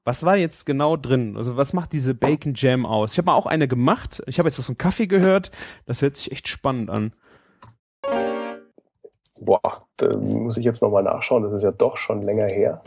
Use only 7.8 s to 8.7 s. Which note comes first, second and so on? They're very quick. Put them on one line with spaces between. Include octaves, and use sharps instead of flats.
C#5 C#4 A#3 G4 D4